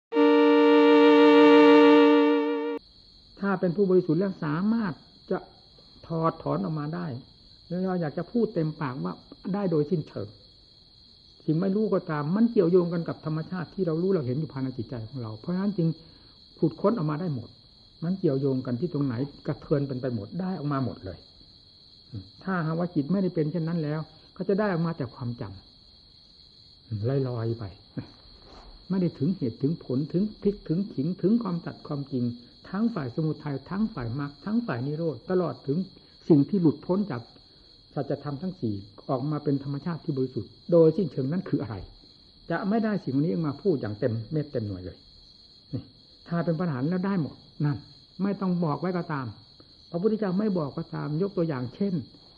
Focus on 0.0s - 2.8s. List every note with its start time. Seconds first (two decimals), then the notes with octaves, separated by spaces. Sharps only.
0.14 D4 A#4